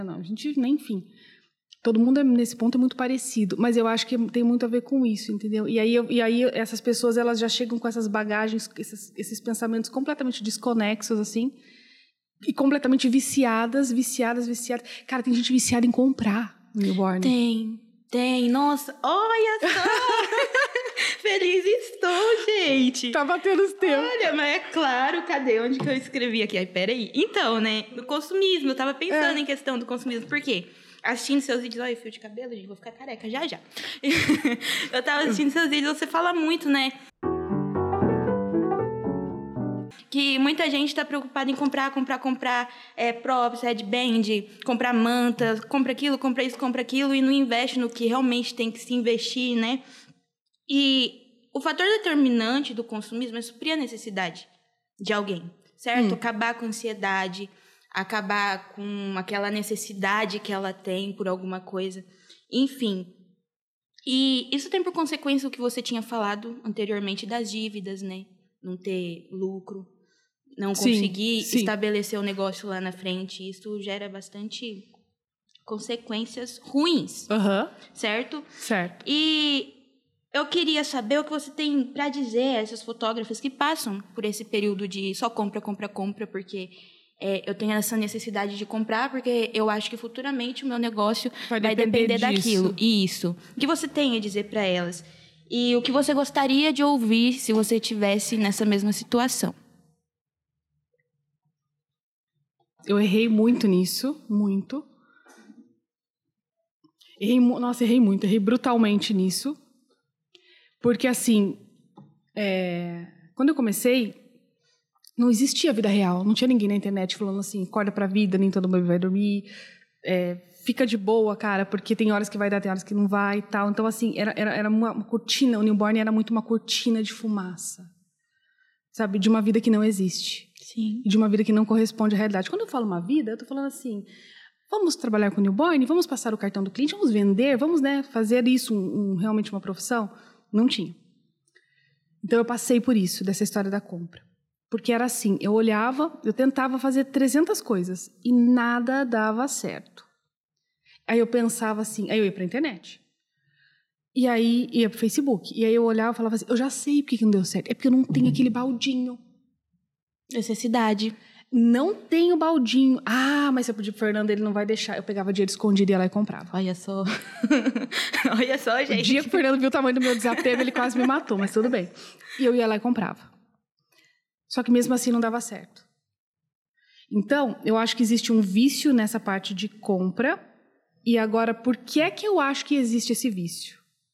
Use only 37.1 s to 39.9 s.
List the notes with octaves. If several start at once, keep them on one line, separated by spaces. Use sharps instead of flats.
E2 F#4
D3 G3
F#1 F#4
G4
E2 B2 F#3 A3
A4
G2 B4
E3 A3 E4
F#4
G4
E1 A4
D2 C#3 F#3
C#2
B2 G3 D4